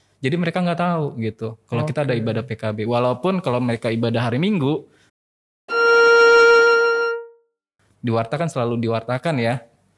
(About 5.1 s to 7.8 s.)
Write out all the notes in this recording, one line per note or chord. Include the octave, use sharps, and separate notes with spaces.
A#4 F6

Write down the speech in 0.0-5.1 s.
jadi mereka nggak tahu gitu. Kalau kita ada ibadah PKB, walaupun kalau mereka ibadah hari Minggu